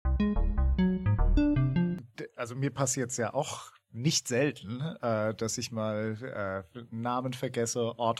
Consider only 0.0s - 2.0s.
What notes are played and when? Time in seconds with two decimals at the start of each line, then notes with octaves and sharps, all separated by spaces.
0.05 C2
0.20 G#3
0.36 D1
0.58 C2
0.79 F#3
1.06 G#2
1.19 D#1
1.37 D4
1.56 C3
1.76 F3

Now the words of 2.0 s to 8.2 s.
also mir passiert's ja auch nicht selten, äh, dass ich mal äh, Namen vergesse, Ort